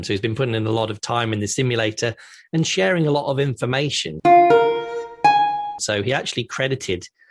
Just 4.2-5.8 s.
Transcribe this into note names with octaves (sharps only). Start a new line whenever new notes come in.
F4
A#4
G#5